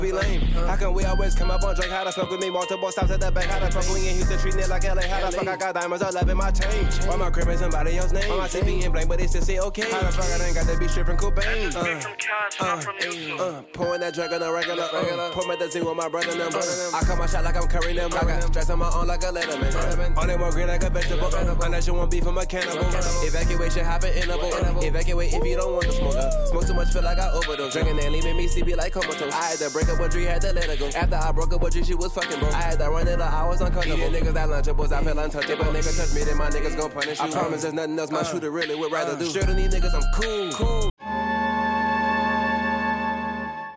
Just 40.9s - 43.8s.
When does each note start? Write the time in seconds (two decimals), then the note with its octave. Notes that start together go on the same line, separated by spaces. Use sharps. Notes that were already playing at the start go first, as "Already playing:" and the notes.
41.03 D#2 G#3 C#5 A5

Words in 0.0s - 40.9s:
be lame? How come we always come up on Drake? How the fuck with me? Multiple stops at the back. How the fuck we in Houston treating it like LA? How the fuck I got diamonds all up in my chain? Why my crib in somebody else's name? Why my be in blank, but they still say okay? How the fuck I ain't got to be stripping Cobain? Uh, uh, uh, pouring that drink on the regular. Uh, pour me the Z with my brother them. I cut my shot like I'm Curry them. I got stress on my own like a Letterman. Only more green like a vegetable. Unless you want beef from a cannibal. Evacuation happen interval. Evacuate if you don't want to smoke. Smoke too much, feel like I overdose. Drinking and leaving me sleepy like comatose. I had to break up with Dree, had to let her go. After I broke up with Dree, she was fucking broke. I had to run it up, I was uncomfortable. Eating niggas that lunchables, I feel untouchable. Nigga touch me, then my niggas gon' punish you. I promise there's nothing else my uh. shooter really would rather uh. do. Straight on these niggas, I'm cool. cool.